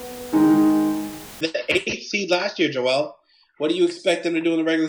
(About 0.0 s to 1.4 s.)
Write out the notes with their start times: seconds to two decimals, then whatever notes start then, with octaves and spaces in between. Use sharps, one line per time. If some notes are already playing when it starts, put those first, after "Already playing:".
Already playing: B3
0.32 D#3 G#3 D#4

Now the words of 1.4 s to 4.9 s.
the eighth seed last year, Joel. What do you expect them to do in the regular